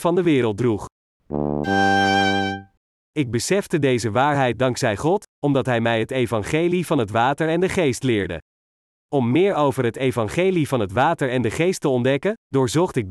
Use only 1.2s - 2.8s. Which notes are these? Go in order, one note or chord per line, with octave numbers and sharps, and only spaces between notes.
D2
G2 G5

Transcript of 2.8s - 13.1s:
Ik besefte deze waarheid dankzij God, omdat Hij mij het evangelie van het water en de geest leerde. Om meer over het evangelie van het water en de geest te ontdekken, doorzocht ik